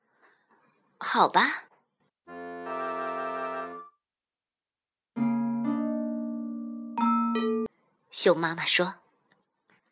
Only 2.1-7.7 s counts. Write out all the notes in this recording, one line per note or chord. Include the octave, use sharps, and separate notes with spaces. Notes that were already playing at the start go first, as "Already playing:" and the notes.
F2 F4
G4 A#4 E5 D6
C#3 A#3
D4 D#4
A#3 A#5 E6
A4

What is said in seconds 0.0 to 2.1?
：“好吧。”